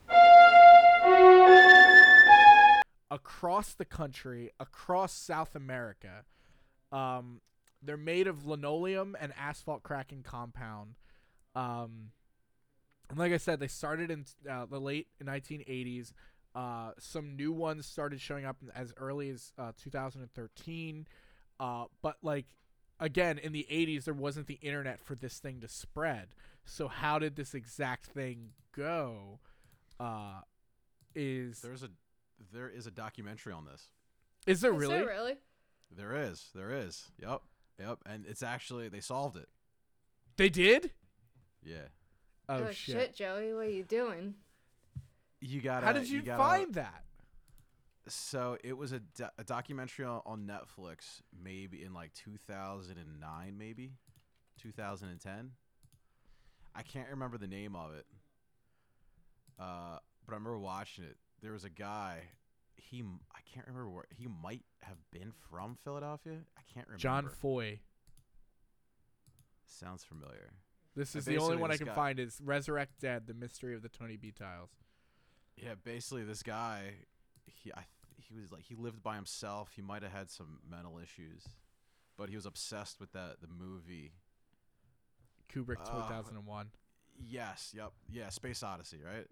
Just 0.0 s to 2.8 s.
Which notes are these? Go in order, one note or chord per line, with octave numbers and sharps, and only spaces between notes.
F5
F#4
A6
G#5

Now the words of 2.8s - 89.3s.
across the country, across South America. Um, they're made of linoleum and asphalt cracking compound. Um, and like I said, they started in uh, the late 1980s. Uh, some new ones started showing up as early as uh, 2013. Uh, but like again, in the 80s, there wasn't the internet for this thing to spread. So how did this exact thing go? Uh, is There's a there is a documentary on this. is there Is really? there really? There is. There is. Yep. Yep. And it's actually they solved it. They did? Yeah. Oh, Oh, shit. shit, Joey, what are you doing? You got. How did you, gotta- find that? So it was a, do- a documentary on, on Netflix, maybe in like 2009, maybe 2010. I can't remember the name of it, uh, but I remember watching it. There was a guy. He I can't remember where he might have been from Philadelphia. I can't remember. John Foy. sounds familiar. This is the only one I can guy- find is Resurrect Dead: The Mystery of the Toynbee Tiles. Yeah, basically this guy, he I, he was like he lived by himself. He might have had some mental issues, but he was obsessed with that the movie. Kubrick, Ah. 2001. Yes, yep, yeah, Space Odyssey, right?